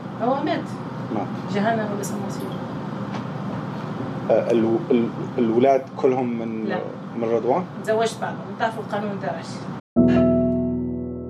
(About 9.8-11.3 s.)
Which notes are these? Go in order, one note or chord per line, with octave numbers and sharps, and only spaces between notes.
E2 B2 F#3 E5
E5